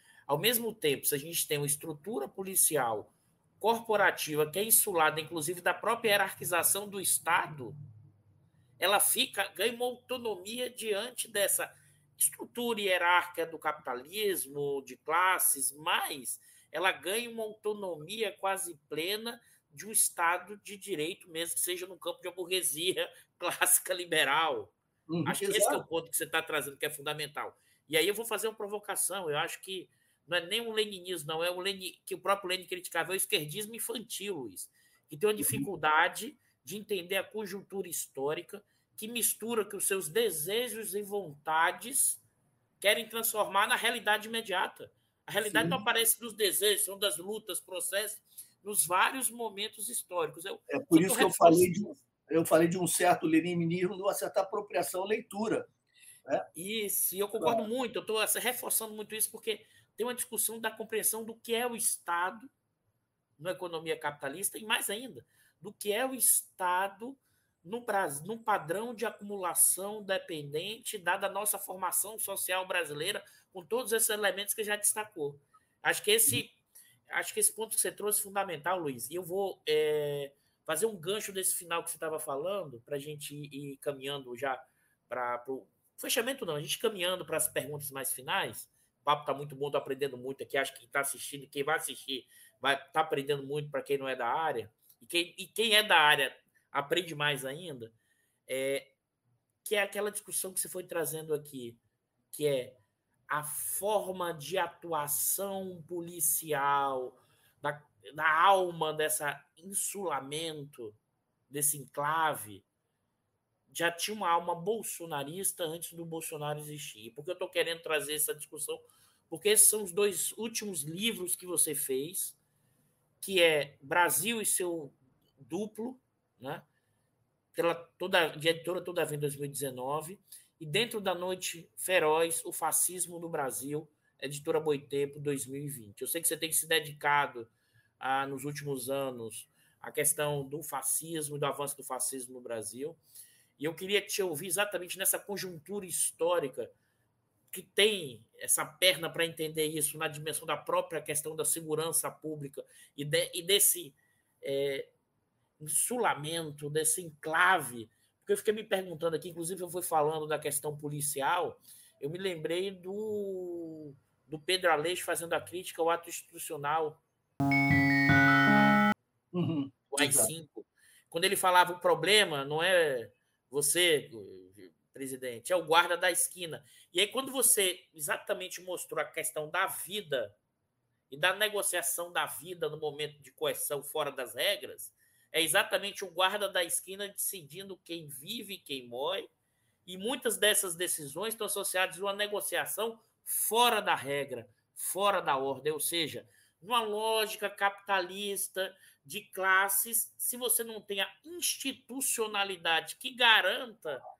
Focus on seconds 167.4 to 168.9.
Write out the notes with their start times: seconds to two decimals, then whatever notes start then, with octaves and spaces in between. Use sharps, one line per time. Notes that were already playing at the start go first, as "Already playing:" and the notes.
Already playing: C#3
167.51 C#7
167.70 C#3 B6
167.90 A#6
168.09 C#3 F#6
168.28 E6
168.47 G#3